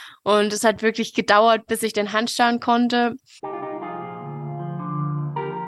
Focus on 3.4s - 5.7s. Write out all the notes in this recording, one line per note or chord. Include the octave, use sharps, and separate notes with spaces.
C2 D#4 G4
F4
C2 D#4 G4
F3 F4 G#4
A#2
D2
D2
F3
D3
D#2
D#2
F3 G4 A#4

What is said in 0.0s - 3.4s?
Und es hat wirklich gedauert, bis ich den Handstand konnte.